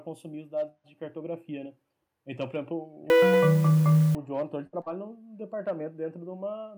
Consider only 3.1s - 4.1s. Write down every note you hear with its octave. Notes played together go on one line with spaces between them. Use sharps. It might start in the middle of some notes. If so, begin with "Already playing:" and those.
Already playing: E4 B4
F#3
D#3
D#3
D#3